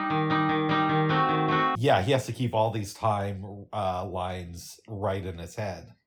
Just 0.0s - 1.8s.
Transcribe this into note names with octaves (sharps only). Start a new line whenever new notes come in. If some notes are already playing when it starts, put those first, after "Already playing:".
Already playing: G3 D#4
D#3
G3 D#4
D#3
G3 D#4
D#3
A3 C4 F#4
D#3
A3 C4 F#4